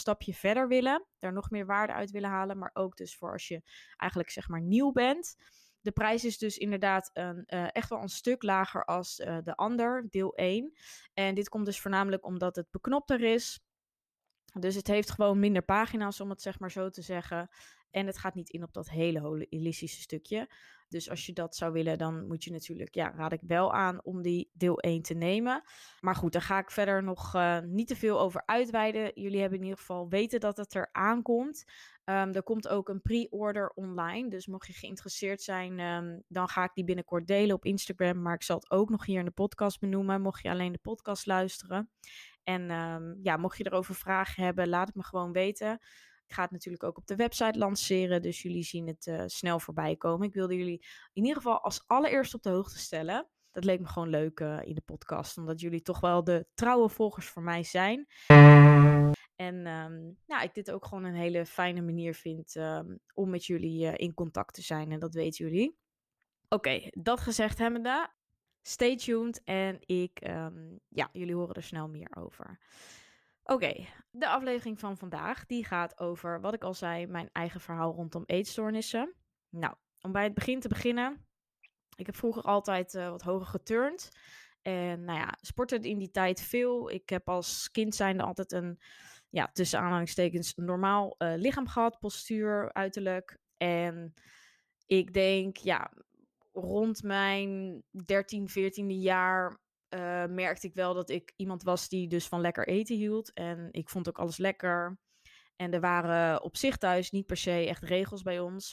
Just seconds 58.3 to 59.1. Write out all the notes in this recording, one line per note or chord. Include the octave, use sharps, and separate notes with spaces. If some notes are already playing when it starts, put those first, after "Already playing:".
Already playing: D3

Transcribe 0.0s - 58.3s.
stapje verder willen, daar nog meer waarde uit willen halen, maar ook dus voor als je eigenlijk zeg maar nieuw bent. De prijs is dus inderdaad een, uh, echt wel een stuk lager als uh, de ander, deel 1. En dit komt dus voornamelijk omdat het beknopter is. Dus het heeft gewoon minder pagina's, om het zeg maar zo te zeggen. En het gaat niet in op dat hele holistische stukje. Dus als je dat zou willen, dan moet je natuurlijk, ja, raad ik wel aan om die deel 1 te nemen. Maar goed, daar ga ik verder nog uh, niet te veel over uitweiden. Jullie hebben in ieder geval weten dat het er aankomt. Um, er komt ook een pre-order online. Dus mocht je geïnteresseerd zijn, um, dan ga ik die binnenkort delen op Instagram. Maar ik zal het ook nog hier in de podcast benoemen. Mocht je alleen de podcast luisteren. En um, ja, mocht je erover vragen hebben, laat het me gewoon weten. Ik ga het natuurlijk ook op de website lanceren, dus jullie zien het uh, snel voorbij komen. Ik wilde jullie in ieder geval als allereerst op de hoogte stellen. Dat leek me gewoon leuk uh, in de podcast, omdat jullie toch wel de trouwe volgers voor mij zijn.